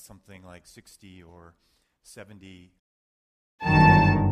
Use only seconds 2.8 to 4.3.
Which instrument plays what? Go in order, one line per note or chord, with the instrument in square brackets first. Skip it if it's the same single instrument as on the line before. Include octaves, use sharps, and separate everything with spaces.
[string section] G1 F#2 D#3 A5